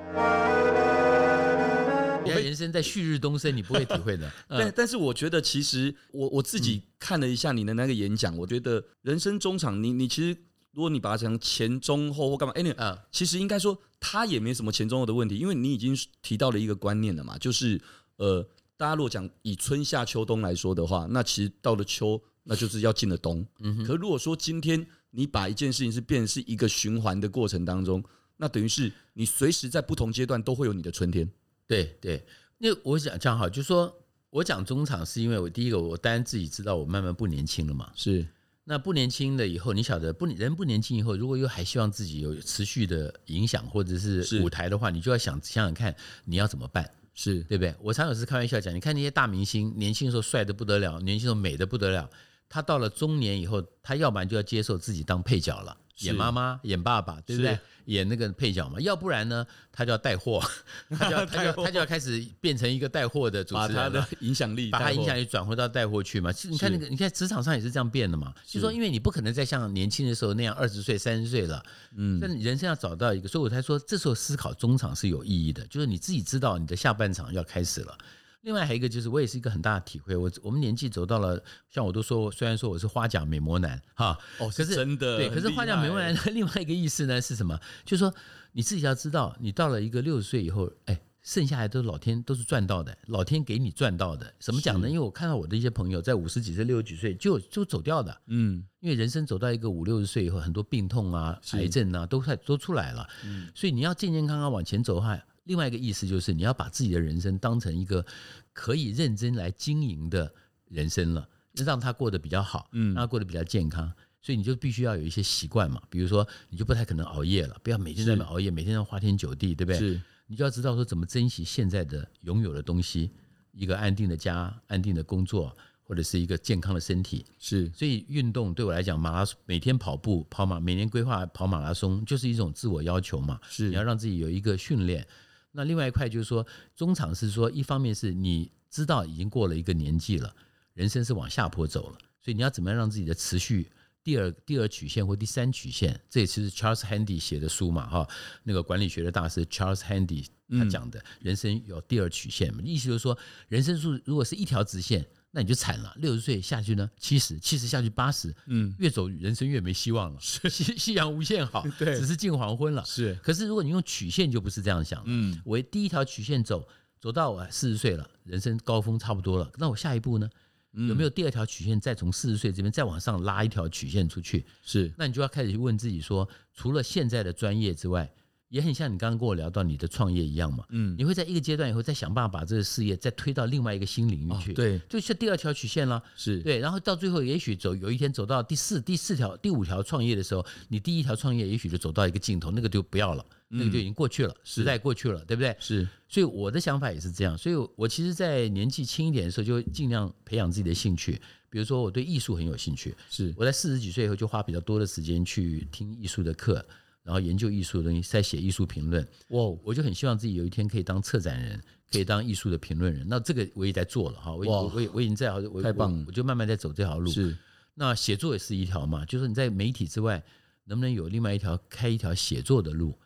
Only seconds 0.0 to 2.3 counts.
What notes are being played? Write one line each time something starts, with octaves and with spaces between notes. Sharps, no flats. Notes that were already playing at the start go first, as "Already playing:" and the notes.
Already playing: F2 D#3
A#3 A#4
B3 B4
B3 B4
B3 B4
C#4 C#5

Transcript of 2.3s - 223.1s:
你 人生在旭日东升，你不会体会的。但、嗯、但是我觉得，其实我我自己看了一下你的那个演讲，嗯、我觉得人生中场，你你其实如果你把它讲前中后或干嘛，哎，你啊，其实应该说他也没什么前中后的问题，因为你已经提到了一个观念了嘛，就是呃，大家如果讲以春夏秋冬来说的话，那其实到了秋。那就是要进了冬。可如果说今天你把一件事情是变成是一个循环的过程当中，那等于是你随时在不同阶段都会有你的春天。对对，那我想这样好，就是说我讲中场是因为我第一个，我当然自己知道我慢慢不年轻了嘛。是，那不年轻了以后，你晓得不人不年轻以后，如果又还希望自己有持续的影响或者是舞台的话，你就要想想想看你要怎么办。是对不对？我常有时开玩笑讲，你看那些大明星，年轻的时候帅的不得了，年轻的时候美的不得了。他到了中年以后，他要不然就要接受自己当配角了，演妈妈、演爸爸，对不对？演那个配角嘛。要不然呢，他就要带货，他就要他就他就要开始变成一个带货的主持人，把他的影响力，把他影响力转回到带货去嘛。其实你看那个，你看职场上也是这样变的嘛。就说，因为你不可能再像年轻的时候那样二十岁、三十岁了，嗯，但人生要找到一个，所以我才说，这时候思考中场是有意义的，就是你自己知道你的下半场要开始了。另外还有一个就是，我也是一个很大的体会。我我们年纪走到了，像我都说，虽然说我是花甲美魔男哈，哦，可是真的对，可是花甲美魔男的 另外一个意思呢是什么？就是说你自己要知道，你到了一个六十岁以后，哎，剩下来都是老天都是赚到的，老天给你赚到的。怎么讲呢？因为我看到我的一些朋友在五十几岁、六十几岁就就走掉的，嗯，因为人生走到一个五六十岁以后，很多病痛啊、癌症啊都快都出来了，嗯，所以你要健健康康往前走的话。另外一个意思就是，你要把自己的人生当成一个可以认真来经营的人生了，让他过得比较好，嗯，让他过得比较健康。所以你就必须要有一些习惯嘛，比如说，你就不太可能熬夜了，不要每天在那熬夜，每天要花天酒地，对不对？是，你就要知道说怎么珍惜现在的拥有的东西，一个安定的家，安定的工作。或者是一个健康的身体，是，所以运动对我来讲，马拉松每天跑步跑马，每年规划跑马拉松，就是一种自我要求嘛。是，你要让自己有一个训练。那另外一块就是说，中场是说，一方面是你知道已经过了一个年纪了，人生是往下坡走了，所以你要怎么样让自己的持续第二第二曲线或第三曲线？这也是 Charles Handy 写的书嘛，哈，那个管理学的大师 Charles Handy 他讲的，人生有第二曲线嘛，意思就是说，人生数如果是一条直线。那你就惨了，六十岁下去呢，七十，七十下去八十，嗯，越走人生越没希望了。是夕夕阳无限好， 对，只是近黄昏了。是，可是如果你用曲线，就不是这样想。嗯，我第一条曲线走，走到我四十岁了，人生高峰差不多了。那我下一步呢？有没有第二条曲线再从四十岁这边再往上拉一条曲线出去？是，那你就要开始去问自己说，除了现在的专业之外。也很像你刚刚跟我聊到你的创业一样嘛，嗯，你会在一个阶段以后再想办法把这个事业再推到另外一个新领域去，对，就是第二条曲线了，是。对，然后到最后也许走有一天走到第四、第四条、第五条创业的时候，你第一条创业也许就走到一个尽头，那个就不要了，那个就已经过去了，时代过去了，对不对？是，所以我的想法也是这样，所以我其实，在年纪轻一点的时候，就尽量培养自己的兴趣，比如说我对艺术很有兴趣，是。我在四十几岁以后就花比较多的时间去听艺术的课。然后研究艺术的东西，在写艺术评论。哇，我就很希望自己有一天可以当策展人，可以当艺术的评论人。那这个我也在做了哈，我我我我已经在，我太棒了，我就慢慢在走这条路。是，那写作也是一条嘛，就是你在媒体之外，能不能有另外一条开一条写作的路？